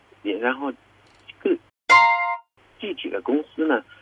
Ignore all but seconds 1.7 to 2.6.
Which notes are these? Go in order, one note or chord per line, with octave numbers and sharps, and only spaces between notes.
F5 A#5 C6